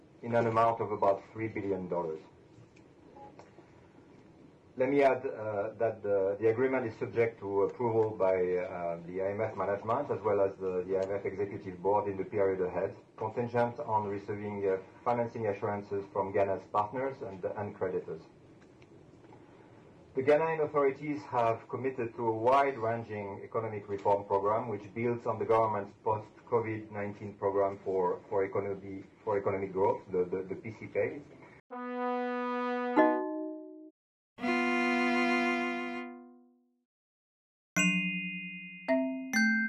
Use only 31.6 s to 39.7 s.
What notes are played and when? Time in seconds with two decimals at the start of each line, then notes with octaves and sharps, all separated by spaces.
31.73 B3
32.96 D#4 F#4 D#5
34.40 B3 F4
37.76 F3 F#3 D4 C7 D#7 F7
38.88 C4 E5 A#6
39.33 A3 G6 C7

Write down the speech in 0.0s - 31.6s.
in an amount of about $3 billion. Let me add uh, that the, agreement is subject to approval by uh, the IMF management as well as the, IMF executive board in the period ahead, contingent on receiving uh, financing assurances from Ghana's partners and, creditors. The Ghanaian authorities have committed to a wide-ranging economic reform program which builds on the government's post-COVID-19 program for, economic growth, the, the, the PCP